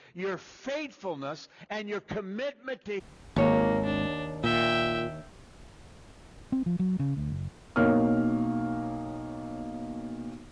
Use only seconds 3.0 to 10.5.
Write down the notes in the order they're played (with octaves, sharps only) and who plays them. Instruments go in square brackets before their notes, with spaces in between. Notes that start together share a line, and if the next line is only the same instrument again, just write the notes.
[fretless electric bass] G#1 [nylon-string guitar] D#2 C#5 [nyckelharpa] A#3
[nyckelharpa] D4
[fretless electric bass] A#2 [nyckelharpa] E5 G5
[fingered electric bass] C4
F3
F#3
C#3
D2
F#1
[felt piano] B1 A#3 D#4 C#5 F6